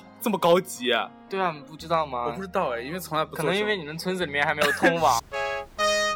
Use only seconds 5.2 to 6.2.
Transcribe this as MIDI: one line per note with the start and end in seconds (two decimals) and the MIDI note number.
5.32 5.60 68
5.32 5.60 73
5.32 5.60 76
5.32 5.60 80
5.79 6.13 56
5.79 6.13 75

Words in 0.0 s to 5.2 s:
这么高级？对啊，你不知道吗？我不知道哎，因为从来不。可能因为你们村子里面还没有通网。